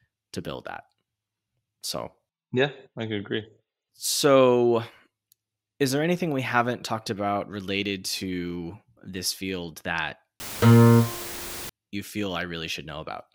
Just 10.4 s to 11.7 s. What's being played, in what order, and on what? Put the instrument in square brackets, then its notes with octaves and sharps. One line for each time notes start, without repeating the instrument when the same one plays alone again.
[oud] A#2